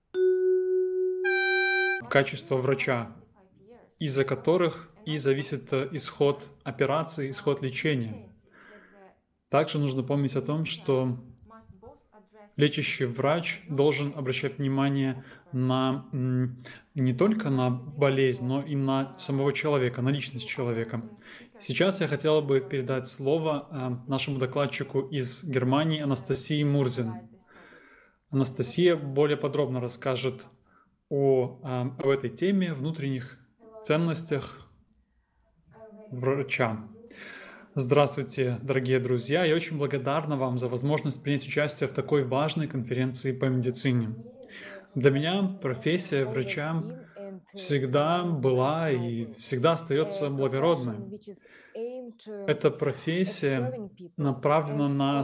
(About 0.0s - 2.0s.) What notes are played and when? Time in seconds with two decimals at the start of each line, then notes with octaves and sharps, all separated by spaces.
0.14 F#4
1.26 G5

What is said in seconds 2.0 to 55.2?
качество врача, из-за которых и зависит э, исход операции, исход лечения. Также нужно помнить о том, что лечащий врач должен обращать внимание на не только на болезнь, но и на самого человека, на личность человека. Сейчас я хотела бы передать слово э, нашему докладчику из Германии Анастасии Мурзин. Анастасия более подробно расскажет о, э, об этой теме, внутренних ценностях врача. Здравствуйте, дорогие друзья. Я очень благодарна вам за возможность принять участие в такой важной конференции по медицине. Для меня профессия врача всегда была и всегда остается благородной. Эта профессия направлена на